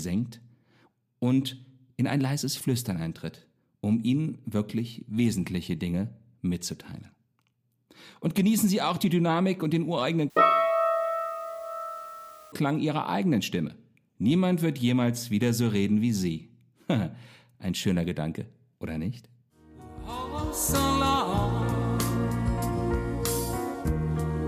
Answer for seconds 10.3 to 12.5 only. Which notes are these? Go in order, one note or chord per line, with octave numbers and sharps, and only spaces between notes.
D#5 E5 C#6